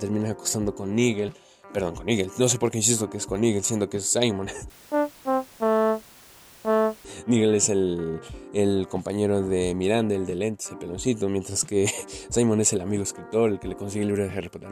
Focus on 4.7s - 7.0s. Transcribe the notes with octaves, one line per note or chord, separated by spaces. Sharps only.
D4
C4
A3
A3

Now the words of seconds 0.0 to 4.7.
termina acostando con Nigel, perdón, con Nigel, no sé por qué insisto que es con Nigel, siendo que es Simon.